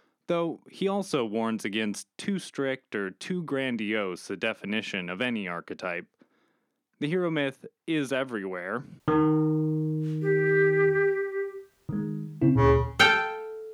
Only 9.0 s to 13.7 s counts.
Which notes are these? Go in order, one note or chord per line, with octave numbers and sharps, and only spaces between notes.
D#3
G4
D#3 G#3
C#3 C4 E4
D2 A#2 C#3
A4 F5 G5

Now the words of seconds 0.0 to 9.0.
though he also warns against too strict or too grandiose a definition of any archetype. The hero myth is everywhere,